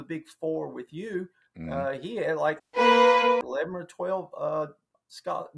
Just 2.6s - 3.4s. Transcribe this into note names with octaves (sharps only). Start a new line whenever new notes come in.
A#3 B4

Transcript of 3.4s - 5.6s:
eleven or twelve uh, Scott